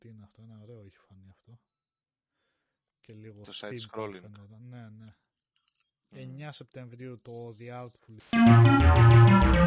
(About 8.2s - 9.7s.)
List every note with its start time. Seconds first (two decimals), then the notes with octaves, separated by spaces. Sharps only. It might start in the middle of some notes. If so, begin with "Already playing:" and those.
8.33 A#3
8.46 A#2
8.65 C#4
8.80 E2
8.96 A#2
9.11 A#2
9.27 G3
9.41 C2
9.53 F3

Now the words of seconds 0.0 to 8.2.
τι είναι αυτό, ένα ωραίο έχει φανεί αυτό και λίγο το side scrolling. Ναι, ναι. 9 Σεπτεμβρίου το The Outful